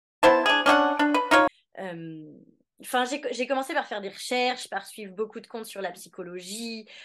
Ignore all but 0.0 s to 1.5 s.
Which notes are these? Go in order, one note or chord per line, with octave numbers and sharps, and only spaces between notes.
B3 E4 C5 A5
D4 G#4
C#4 D4 G4 F#5
D4
B4
D#4 F4 C#5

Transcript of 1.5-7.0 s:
euh, Enfin, j'ai commencé par faire des recherches, par suivre beaucoup de comptes sur la psychologie,